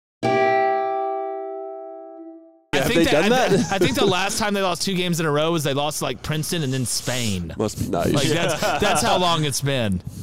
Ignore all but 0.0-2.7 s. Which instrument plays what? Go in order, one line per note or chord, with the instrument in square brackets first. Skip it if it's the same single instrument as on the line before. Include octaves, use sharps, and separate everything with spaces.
[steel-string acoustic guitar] E4 G4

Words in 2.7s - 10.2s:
I, I Have think they done I, that? I think the last time they lost two games in a row was they lost to like Princeton and then Spain. Must be nice. Like that's that's how long it's been.